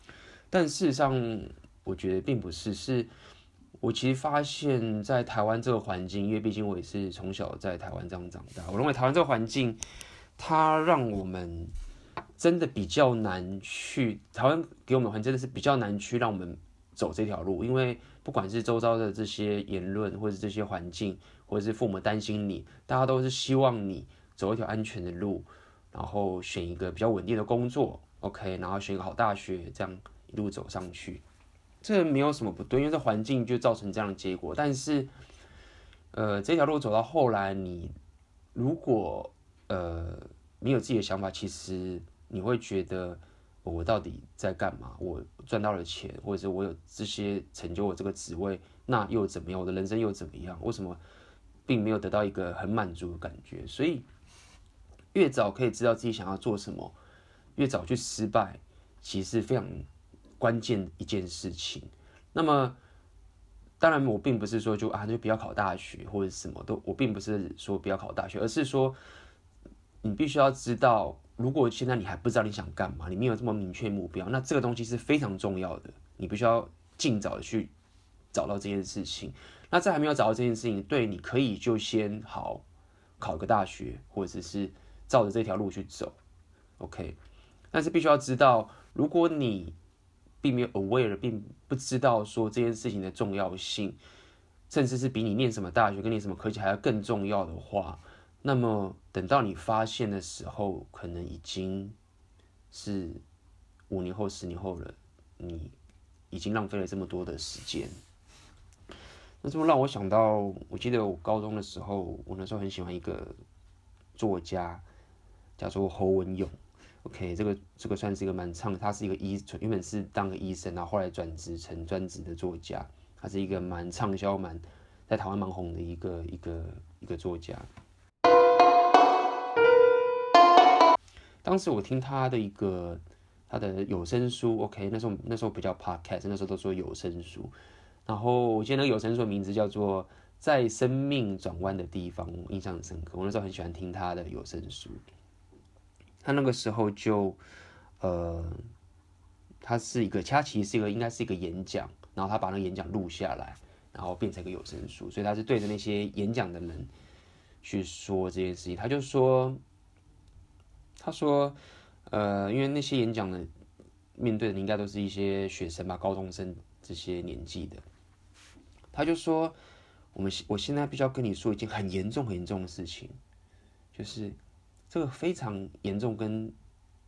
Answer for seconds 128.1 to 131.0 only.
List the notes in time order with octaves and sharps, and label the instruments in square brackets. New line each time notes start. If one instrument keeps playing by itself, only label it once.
[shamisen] F4 [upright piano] B4
[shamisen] F4
F#4
[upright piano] A#4
B4
[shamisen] F4
F#4
E4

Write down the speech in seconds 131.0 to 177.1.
当时我听他的一个 他的有声书，OK，那时候那时候不叫 Podcast，那时候都说有声书。然后我记得那个有声书的名字叫做《在生命转弯的地方》，我印象很深刻。我那时候很喜欢听他的有声书。他那个时候就呃。他是一个，他其实是一个，应该是一个演讲，然后他把那个演讲录下来，然后变成一个有声书，所以他是对着那些演讲的人去说这件事情。他就说，他说，呃，因为那些演讲的面对的应该都是一些学生吧，高中生这些年纪的。他就说，我们我现在必须要跟你说一件很严重、很严重的事情，就是这个非常严重跟